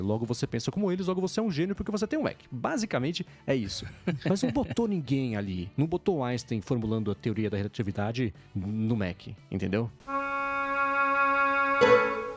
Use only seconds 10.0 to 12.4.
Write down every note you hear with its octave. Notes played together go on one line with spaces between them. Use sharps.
C#4
A4 B4